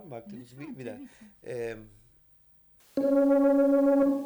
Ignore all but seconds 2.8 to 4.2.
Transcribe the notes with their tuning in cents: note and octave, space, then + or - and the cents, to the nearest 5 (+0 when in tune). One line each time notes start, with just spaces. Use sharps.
C#4 +0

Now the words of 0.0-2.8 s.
mı baktığınız bir, bir. Ee,